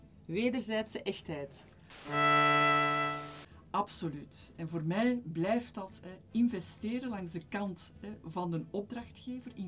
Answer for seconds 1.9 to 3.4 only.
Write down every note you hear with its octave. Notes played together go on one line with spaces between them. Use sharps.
D3 E5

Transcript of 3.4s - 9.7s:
Absoluut. En voor mij blijft dat eh, investeren langs de kant eh, van een opdrachtgever, in